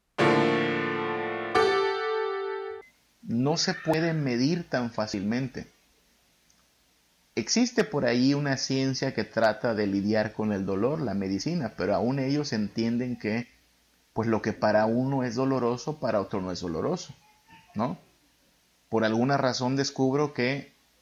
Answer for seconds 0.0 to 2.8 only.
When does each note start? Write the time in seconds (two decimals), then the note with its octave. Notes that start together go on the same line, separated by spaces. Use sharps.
0.18 A2 D3 F3 A3 A#3
1.55 G4 A4 F#5 D6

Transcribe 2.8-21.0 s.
no se puede medir tan fácilmente. Existe por ahí una ciencia que trata de lidiar con el dolor, la medicina, pero aún ellos entienden que pues lo que para uno es doloroso, para otro no es doloroso, ¿no? Por alguna razón descubro que